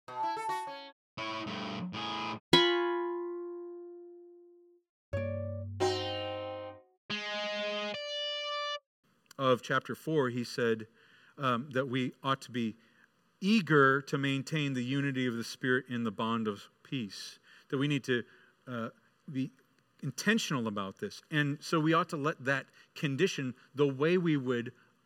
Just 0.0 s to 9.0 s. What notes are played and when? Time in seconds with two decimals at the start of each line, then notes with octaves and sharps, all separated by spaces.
0.08 B2
0.23 E4
0.37 A4
0.49 F#4
0.67 C#4
1.18 E4 C#5
1.47 G2 A3
1.93 A2 G#4
2.53 F4 G#5 B5 C#6
5.13 G2 A#3 C#5 D5
5.80 C4 D#4 F#4
7.10 G#3
7.94 D5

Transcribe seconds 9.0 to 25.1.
of chapter 4, he said um, that we ought to be eager to maintain the unity of the Spirit in the bond of peace, that we need to uh, be intentional about this. And so we ought to let that condition the way we would